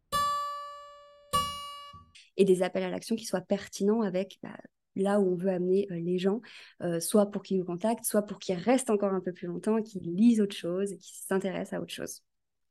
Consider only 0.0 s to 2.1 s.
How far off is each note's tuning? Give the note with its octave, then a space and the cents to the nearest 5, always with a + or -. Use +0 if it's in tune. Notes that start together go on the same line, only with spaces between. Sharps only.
D5 -25
D5 -40